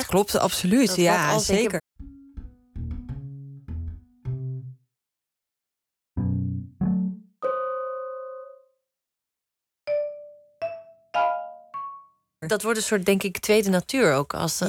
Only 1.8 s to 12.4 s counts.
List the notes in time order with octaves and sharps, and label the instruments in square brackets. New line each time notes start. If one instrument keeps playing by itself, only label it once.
[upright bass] C#4
B3
D#1
B3
C#3
E2
B3
C3
[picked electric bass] F#2 B2
F#3 G#3 A3
[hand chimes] C5 C#5 D#6
[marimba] D5
E5
D#5 F5 G#5 B5 F6
C#6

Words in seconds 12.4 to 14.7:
Ik, dat wordt een soort, denk ik, tweede natuur ook. Als, uh...